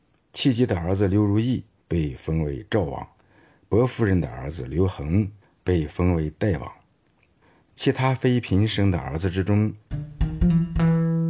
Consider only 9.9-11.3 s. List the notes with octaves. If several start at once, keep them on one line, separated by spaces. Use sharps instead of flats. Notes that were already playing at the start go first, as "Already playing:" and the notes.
D3
D#3
F3
E3
D#3
E3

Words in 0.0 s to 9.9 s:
戚姬的儿子刘如意被封为赵王，伯夫人的儿子刘恒被封为代王，其他妃嫔生的儿子之中，